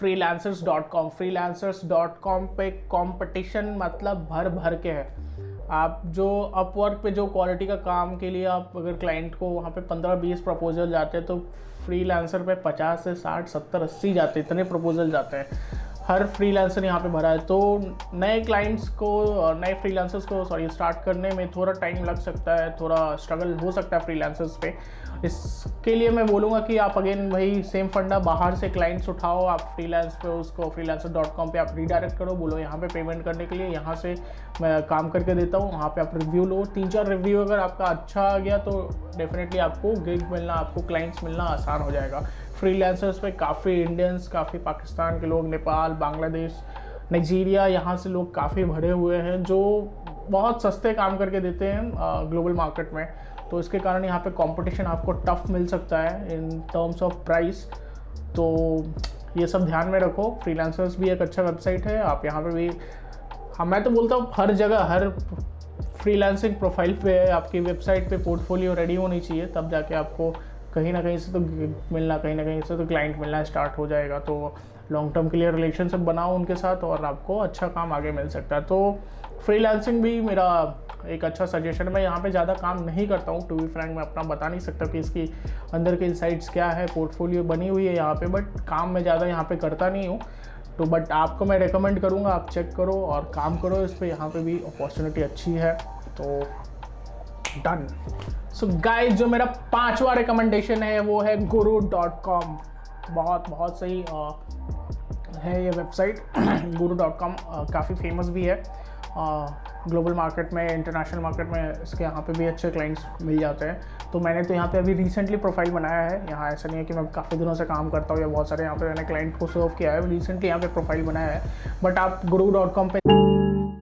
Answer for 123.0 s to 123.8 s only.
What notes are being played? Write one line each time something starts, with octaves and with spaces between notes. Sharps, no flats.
D2 G3 A4 G#5 F7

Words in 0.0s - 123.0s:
freelancers dot com freelancers dot com पर कॉम्पटिशन मतलब भर भर के है। आप जो अपवर्क पे जो क्वालिटी का काम के लिए आप अगर क्लाइंट को वहाँ पे पंद्रह बीस प्रपोजल जाते हैं तो फ्री लैंसर पर पचास से साठ, सत्तर, अस्सी जाते इतने प्रपोजल जाते हैं। हर फ्रीलांसर यहाँ पे भरा है। तो नए क्लाइंट्स को नए फ्रीलांसर्स को सॉरी स्टार्ट करने में थोड़ा टाइम लग सकता है, थोड़ा स्ट्रगल हो सकता है फ्रीलांसर्स पे। इसके लिए मैं बोलूँगा कि आप अगेन वही सेम फंडा बाहर से क्लाइंट्स उठाओ, आप फ्रीलांस पे उसको फ्री फ्रीलांसर डॉट कॉम पर आप रीडायरेक्ट करो, बोलो यहाँ पे पेमेंट करने के लिए, यहाँ से मैं काम करके देता हूँ, वहाँ पर आप रिव्यू लो। तीन चार रिव्यू अगर आपका अच्छा आ गया तो डेफिनेटली आपको गिग मिलना, आपको क्लाइंट्स मिलना आसान हो जाएगा। फ्रीलांसर्स पे काफ़ी इंडियंस काफ़ी पाकिस्तान के लोग, नेपाल, बांग्लादेश नाइजीरिया यहाँ से लोग काफ़ी भरे हुए हैं, जो बहुत सस्ते काम करके देते हैं ग्लोबल मार्केट में। तो इसके कारण यहाँ पे कंपटीशन आपको टफ मिल सकता है इन टर्म्स ऑफ़ प्राइस तो ये सब ध्यान में रखो फ्रीलांसर्स भी एक अच्छा वेबसाइट है, आप यहाँ पे भी हाँ मैं तो बोलता हूँ हर जगह, हर फ्रीलांसिंग प्रोफ़ाइल पे, आपकी वेबसाइट पे पोर्टफोलियो रेडी होनी चाहिए, तब जाके आपको कहीं ना कहीं से तो मिलना, कहीं ना कहीं से तो क्लाइंट मिलना स्टार्ट हो जाएगा। तो लॉन्ग टर्म के लिए रिलेशनशिप बनाओ उनके साथ और आपको अच्छा काम आगे मिल सकता है। तो फ्रीलांसिंग भी मेरा एक अच्छा सजेशन मैं यहाँ पे ज़्यादा काम नहीं करता हूँ। टू बी फ्रैंक मैं अपना बता नहीं सकता कि इसकी अंदर के इंसाइट्स क्या है पोर्टफोलियो बनी हुई है यहाँ पे बट काम मैं ज़्यादा यहाँ पे करता नहीं हूँ। तो बट आपको मैं रिकमेंड करूँगा, आप चेक करो और काम करो इस पर यहाँ पर भी अपॉर्चुनिटी अच्छी है। तो डन सो गाइस जो मेरा पांचवा रिकमेंडेशन है वो है गुरु डॉट कॉम बहुत बहुत सही आ, है ये वेबसाइट गुरु डॉट कॉम काफ़ी फ़ेमस भी है। ग्लोबल मार्केट में इंटरनेशनल मार्केट में इसके यहाँ पे भी अच्छे क्लाइंट्स मिल जाते हैं। तो मैंने तो यहाँ पे अभी रिसेंटली प्रोफ़ाइल बनाया है। यहाँ ऐसा नहीं है कि मैं काफ़ी दिनों से काम करता हूँ या बहुत सारे यहाँ पे मैंने क्लाइंट को सर्व किया है। रिसेंटली यहाँ पे प्रोफ़ाइल बनाया है। बट आप गुरु डॉट कॉम पर